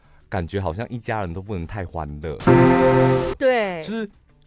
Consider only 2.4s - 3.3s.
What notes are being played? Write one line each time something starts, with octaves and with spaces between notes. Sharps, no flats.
C3 F3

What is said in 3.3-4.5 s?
对，就是